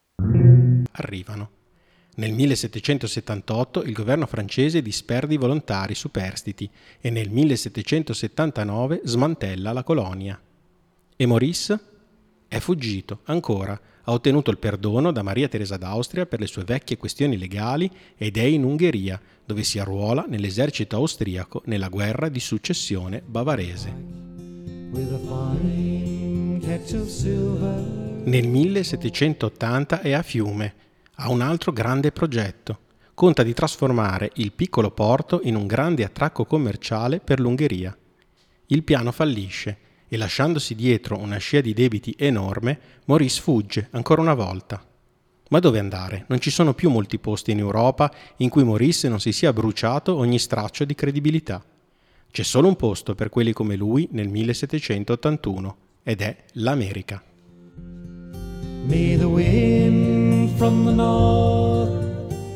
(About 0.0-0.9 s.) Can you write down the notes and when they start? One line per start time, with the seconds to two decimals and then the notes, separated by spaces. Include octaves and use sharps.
0.19 F#2
0.24 A2
0.29 B2
0.34 F3
0.40 B2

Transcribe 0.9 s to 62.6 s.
arrivano. Nel 1778 il governo francese disperde i volontari superstiti e nel 1779 smantella la colonia. E Maurice? È fuggito, ancora, ha ottenuto il perdono da Maria Teresa d'Austria per le sue vecchie questioni legali ed è in Ungheria, dove si arruola nell'esercito austriaco nella guerra di successione bavarese. Nel 1780 è a Fiume, ha un altro grande progetto. Conta di trasformare il piccolo porto in un grande attracco commerciale per l'Ungheria. Il piano fallisce e lasciandosi dietro una scia di debiti enorme, Maurice fugge ancora una volta. Ma dove andare? Non ci sono più molti posti in Europa in cui Maurice non si sia bruciato ogni straccio di credibilità. C'è solo un posto per quelli come lui nel 1781 ed è l'America. May the wind from the north